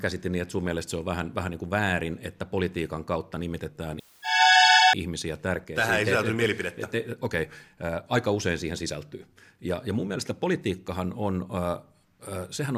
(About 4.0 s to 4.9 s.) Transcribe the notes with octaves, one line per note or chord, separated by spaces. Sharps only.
F#5 A5 G#6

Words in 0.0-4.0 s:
käsitin niin, että sun mielestä se on vähän, vähän niin kuin väärin, että politiikan kautta nimitetään